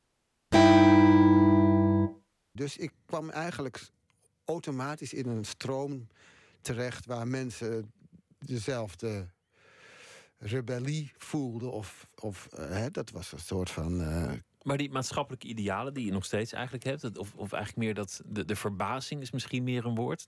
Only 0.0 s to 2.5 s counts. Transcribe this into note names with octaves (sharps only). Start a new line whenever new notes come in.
G2 D#4 E4 G5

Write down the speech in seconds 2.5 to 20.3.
Dus ik kwam eigenlijk automatisch in een stroom terecht waar mensen dezelfde rebellie voelden. Of, of eh, hè, dat was een soort van. eh, Maar die maatschappelijke idealen die je nog steeds eigenlijk hebt, of, of eigenlijk meer dat de, de verbazing is misschien meer een woord.